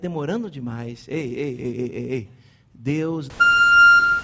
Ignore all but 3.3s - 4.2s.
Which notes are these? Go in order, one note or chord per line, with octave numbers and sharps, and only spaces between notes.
F6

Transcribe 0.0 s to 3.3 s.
demorando demais. Ei, ei, ei, ei, ei. Deus